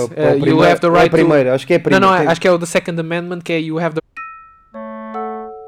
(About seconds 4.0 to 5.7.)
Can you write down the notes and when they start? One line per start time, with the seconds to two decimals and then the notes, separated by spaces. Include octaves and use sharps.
4.17 E6 A#6 D#7
4.74 A3 C#5
5.14 A4 F#5 E6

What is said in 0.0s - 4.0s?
o- o Eh, you primeiro- have the é right a primeira, acho que é a Não, primeira. não, é- Tem- acho que é o The Second Amendment que é You have the